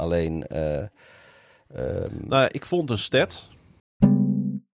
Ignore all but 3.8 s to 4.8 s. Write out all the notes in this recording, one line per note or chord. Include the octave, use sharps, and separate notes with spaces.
C#3 G3 G#3 B3